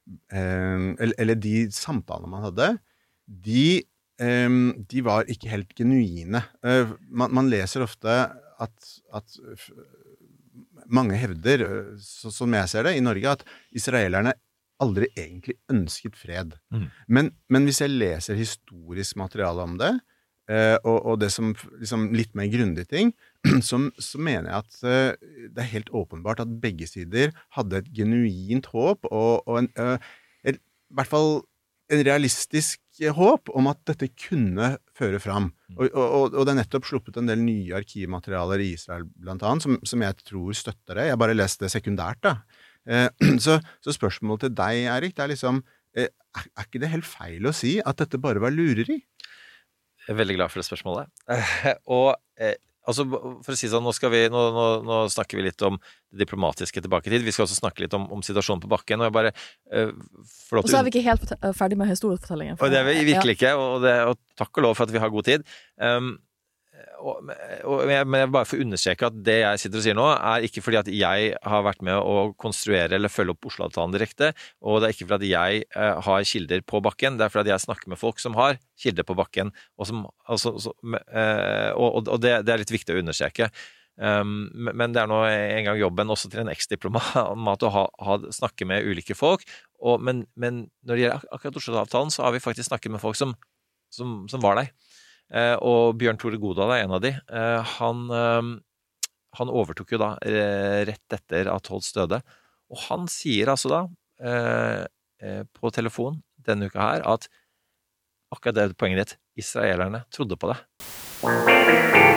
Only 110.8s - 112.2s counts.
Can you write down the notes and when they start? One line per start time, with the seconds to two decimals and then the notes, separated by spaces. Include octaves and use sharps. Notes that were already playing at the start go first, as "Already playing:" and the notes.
111.23 A#1 A#2
111.46 A3 C4 F4 A#4 C#5 D5
111.67 E3 A#3 B3 E4
111.93 G#2 C#3 E3 F4 G4 A4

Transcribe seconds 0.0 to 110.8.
eh, eller, eller de samtalene man hadde, de, eh, de var ikke helt genuine. Eh, man, man leser ofte at, at mange hevder, eh, så, som jeg ser det, i Norge, at israelerne aldri egentlig ønsket fred. Mm. Men, men hvis jeg leser historisk materiale om det, eh, og, og det som liksom litt mer grundige ting, så, så mener jeg at det er helt åpenbart at begge sider hadde et genuint håp, og, og en, et, i hvert fall en realistisk håp om at dette kunne føre fram. Og, og, og det er nettopp sluppet en del nye arkivmaterialer i Israel, blant annet, som, som jeg tror støtter det. Jeg bare leste det sekundært, da. Eh, så, så spørsmålet til deg, Erik, det er liksom eh, er, er ikke det helt feil å si at dette bare var lureri? Jeg er veldig glad for det spørsmålet. og eh, altså, for å si sånn, nå, skal vi, nå, nå, nå snakker vi litt om det diplomatiske tilbake i tid. Vi skal også snakke litt om, om situasjonen på bakken. Og jeg bare øh, Og så er vi ikke helt ferdig med historiefortellingen. Og det er vi virkelig Ja. ikke, og, det, og takk og lov for at vi har god tid. Um, og, og, men jeg- jeg bare får understreke at det jeg sitter og sier nå, er ikke fordi at jeg har vært med å konstruere eller følge opp Oslo-avtalen direkte, og det er ikke fordi at jeg eh, har kilder på bakken, det er fordi at jeg snakker med folk som har kilder på bakken, og, som, altså, så, eh, og, det, det er litt viktig å understreke. Um, men det er nå en gang jobben også til en eksdiplomat å ha, ha, snakke med ulike folk. Og, men, men når det gjelder akkurat Oslo-avtalen, så har vi faktisk snakket med folk som, som, som var der. Eh, og Bjørn Tore Godal er en av de. Eh, han, eh, han overtok jo da rett etter at Holst døde. Og han sier altså da, på telefon denne uka her, at akkurat det poenget ditt, israelerne trodde på det.